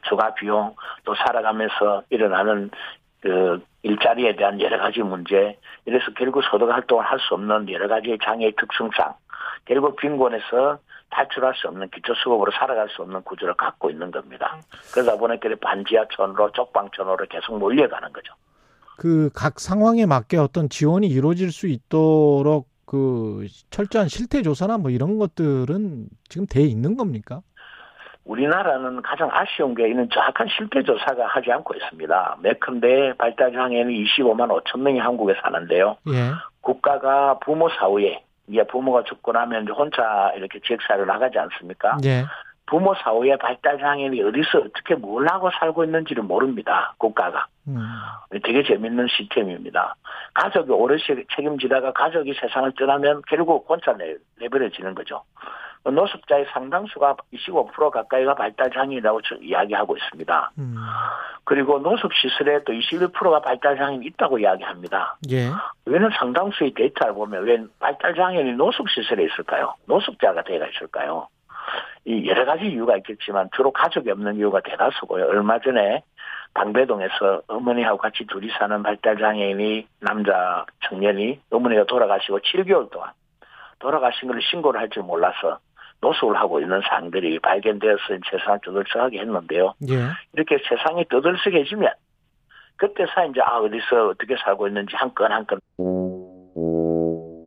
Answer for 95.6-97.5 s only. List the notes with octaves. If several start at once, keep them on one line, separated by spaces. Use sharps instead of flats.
F#2
E2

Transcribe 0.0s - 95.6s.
추가 비용 또 살아가면서 일어나는 그 일자리에 대한 여러 가지 문제 이래서 결국 소득 활동을 할수 없는 여러 가지 장애의 특성상 결국 빈곤에서 탈출할 수 없는 기초수급으로 살아갈 수 없는 구조를 갖고 있는 겁니다. 그러다 보니까 반지하촌으로 쪽방촌으로 계속 몰려가는 거죠. 그각 상황에 맞게 어떤 지원이 이루어질 수 있도록 그 철저한 실태 조사나 뭐 이런 것들은 지금 돼 있는 겁니까? 우리나라는 가장 아쉬운 게 이는 정확한 실태 조사가 하지 않고 있습니다. 매컨대 발달장애는 25만 5천 명이 한국에 사는데요. 예. 국가가 부모 사후에 이제 부모가 죽고 나면 혼자 이렇게 지역사회를 나가지 않습니까? 예. 부모 사후에 발달장애인이 어디서 어떻게 뭘 하고 살고 있는지를 모릅니다. 국가가. 음. 되게 재밌는 시스템입니다. 가족이 오래 책임지다가 가족이 세상을 떠나면 결국 혼자 내, 내버려지는 거죠. 노숙자의 상당수가 25% 가까이가 발달 장애인이라고 이야기하고 있습니다. 음. 그리고 노숙 시설에 또 21%가 발달 장애인이 있다고 이야기합니다. 예. 왜는 상당수의 데이터를 보면 왜 발달 장애인이 노숙 시설에 있을까요? 노숙자가 되어 있을까요? 이 여러 가지 이유가 있겠지만 주로 가족이 없는 이유가 대다수고요. 얼마 전에 방배동에서 어머니하고 같이 둘이 사는 발달 장애인이 남자 청년이 어머니가 돌아가시고 7개월 동안 돌아가신 걸 신고를 할줄 몰라서 노숙을 하고 있는 상들이 발견되어서 세상을 떠들썩하게 했는데요. 예. 이렇게 세상이 떠들썩해지면 그때서 이제 아 어디서 어떻게 살고 있는지 한건한건